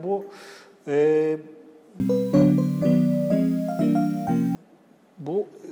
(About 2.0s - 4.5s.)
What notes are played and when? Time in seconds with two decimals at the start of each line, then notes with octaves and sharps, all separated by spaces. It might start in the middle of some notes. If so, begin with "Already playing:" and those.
Already playing: B2 G3 C4
2.09 B4
2.33 D3 F#3 B3 D4 C#5
2.58 C5
2.81 D#3 F#3 B3 D5
3.30 F3 G#3 C4 D#5
3.68 F5
3.79 E3 G3 A#3 D4 E5
3.95 F5
4.27 C3 F3 A#3 C#4 G5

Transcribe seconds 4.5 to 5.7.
bu e,